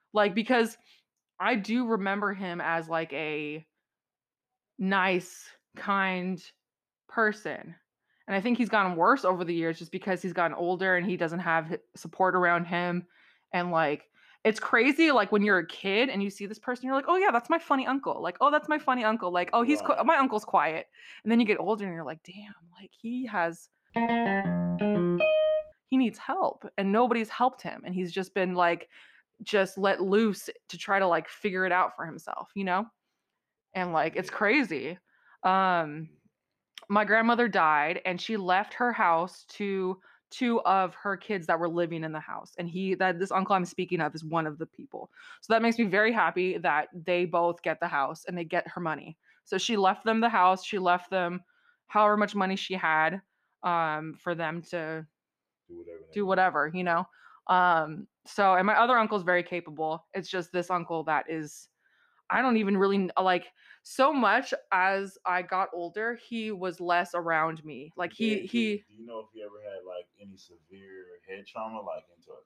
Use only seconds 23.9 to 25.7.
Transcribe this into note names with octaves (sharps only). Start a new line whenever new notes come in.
A#3
A#3
G3
F2
G#3
F3
D#5